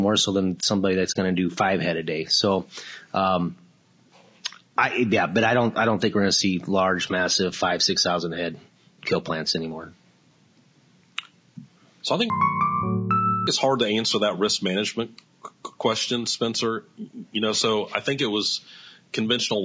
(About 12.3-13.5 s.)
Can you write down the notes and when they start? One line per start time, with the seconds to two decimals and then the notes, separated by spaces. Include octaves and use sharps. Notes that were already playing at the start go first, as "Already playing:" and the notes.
Already playing: G2 D#3 F#3 A3 B5 C6
12.41 C#6
12.61 D6
12.81 A2 F#3 A3
13.11 E6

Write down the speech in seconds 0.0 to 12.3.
more so than somebody that's going to do five head a day. So, um, I, yeah, but I don't, I don't think we're going to see large, massive five, six thousand head kill plants anymore. So I think